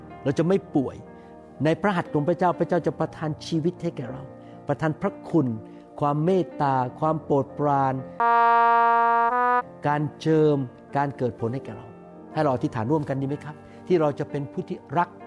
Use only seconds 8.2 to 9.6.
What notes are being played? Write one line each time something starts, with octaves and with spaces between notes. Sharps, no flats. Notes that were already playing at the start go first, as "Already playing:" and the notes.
Already playing: A#3
B3